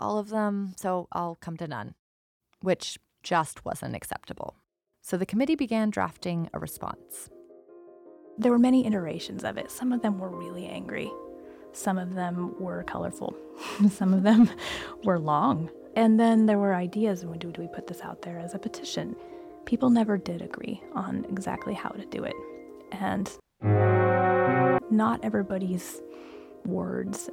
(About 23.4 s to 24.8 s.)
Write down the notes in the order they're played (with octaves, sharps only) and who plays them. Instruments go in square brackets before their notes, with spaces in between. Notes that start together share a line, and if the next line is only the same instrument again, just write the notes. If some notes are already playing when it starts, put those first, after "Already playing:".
[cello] G#2 [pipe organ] F#3 C4 F#4
[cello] C3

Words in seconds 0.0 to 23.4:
all of them, so I'll come to none, which just wasn't acceptable. So the committee began drafting a response. There were many iterations of it. Some of them were really angry, some of them were colorful, some of them were long. And then there were ideas when do, we put this out there as a petition? People never did agree on exactly how to do it. And